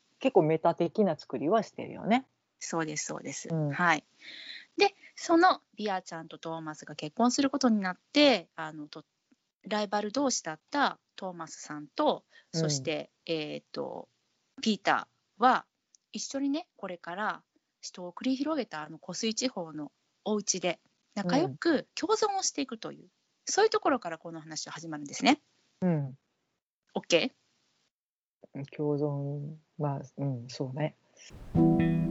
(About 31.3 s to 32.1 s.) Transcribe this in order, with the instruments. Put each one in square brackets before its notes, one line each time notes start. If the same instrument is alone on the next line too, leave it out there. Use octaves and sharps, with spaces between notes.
[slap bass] E3 [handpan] G3 B3 E4
[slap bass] E3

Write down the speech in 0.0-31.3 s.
結構メタ的な作りはしてるよね。そうです、そうです。うんはい。で、そのビアちゃんとトーマスが結婚することになって、あのとライバル同士だったトーマスさんと、そして、えっ、と、ピーターは一緒にね、これから人を繰り広げたあの湖水地方のお家で仲良く共存をしていくという、そういうところからこの話は始まるんですね。うん。OK? 共存は、うん、そうね。